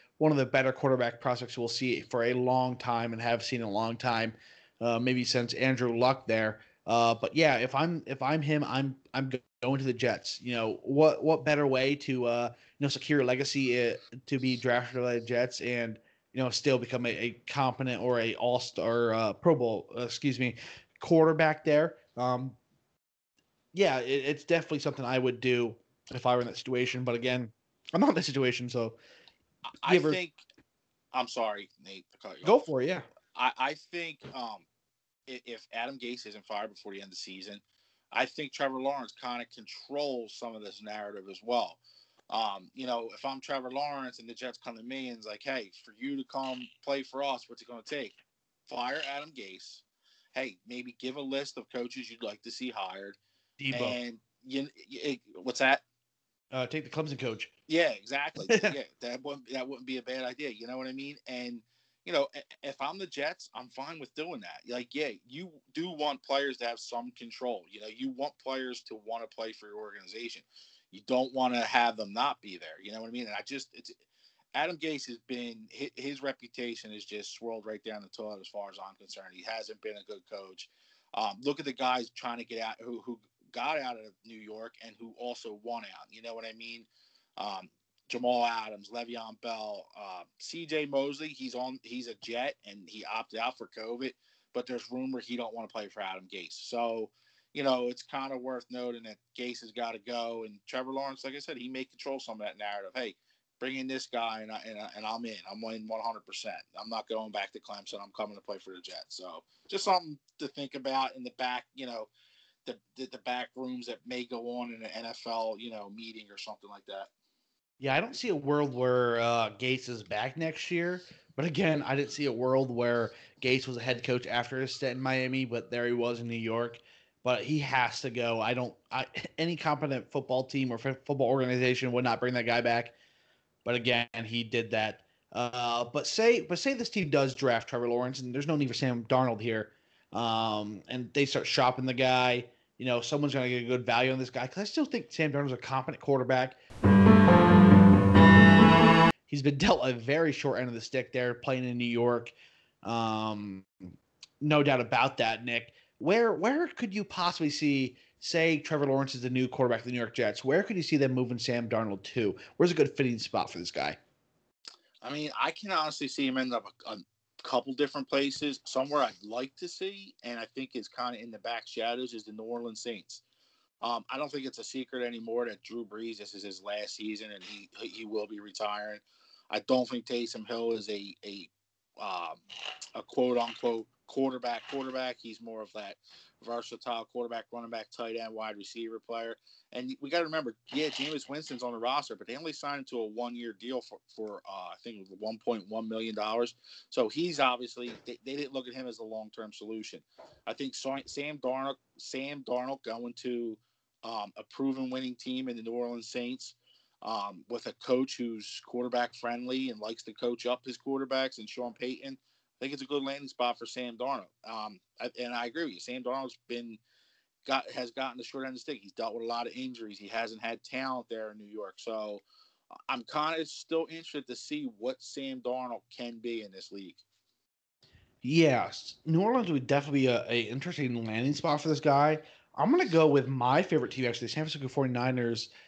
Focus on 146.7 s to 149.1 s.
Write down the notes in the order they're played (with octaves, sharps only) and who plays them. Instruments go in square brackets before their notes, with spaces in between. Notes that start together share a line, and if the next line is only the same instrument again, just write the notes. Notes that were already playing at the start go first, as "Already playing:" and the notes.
[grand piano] G2 [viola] D3
[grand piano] A3
F3
G2
G2
G2
[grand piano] G2 [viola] E3
[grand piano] A3
A3
A3